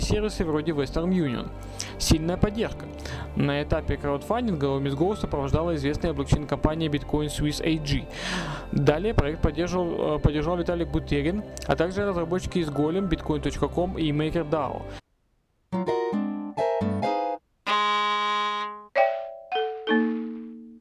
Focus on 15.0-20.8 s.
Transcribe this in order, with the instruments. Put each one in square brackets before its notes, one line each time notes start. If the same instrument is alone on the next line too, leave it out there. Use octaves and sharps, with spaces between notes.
[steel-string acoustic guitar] F#3 F4
F4 F#4 A#4 D#5 E5 F#5
G#3 C4 D4
A#4 C5 D5 E5 G#5 A5
G2 A3 B3
D#4 G#4 B4 C5 F5 G#5
[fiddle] G#3
[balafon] C#5 D5 E5 G5
A4 F#5
A#3 D#4 A4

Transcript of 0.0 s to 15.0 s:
сервисы вроде Western Union. Сильная поддержка. На этапе краудфандинга OMISGO сопровождала известная блокчейн-компания Bitcoin Swiss AG. Далее проект поддерживал, э, поддержал Виталик Бутерин, а также разработчики из Golem, Bitcoin.com и MakerDAO.